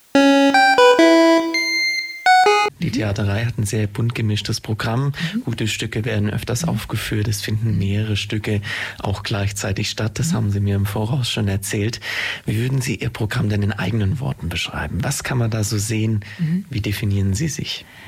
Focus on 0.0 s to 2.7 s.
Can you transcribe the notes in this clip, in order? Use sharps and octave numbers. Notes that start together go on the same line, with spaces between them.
C#4
G5
B4
E4
C7
F#5
G#4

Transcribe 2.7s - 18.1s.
Die mhm. Theaterei hat ein sehr bunt gemischtes Programm. Mhm. Gute Stücke werden öfters mhm. aufgeführt. Es finden mehrere Stücke auch gleichzeitig statt. Das haben Sie mir im Voraus schon erzählt. Wie würden Sie Ihr Programm denn in eigenen Worten beschreiben? Was kann man da so sehen? Wie definieren Sie sich?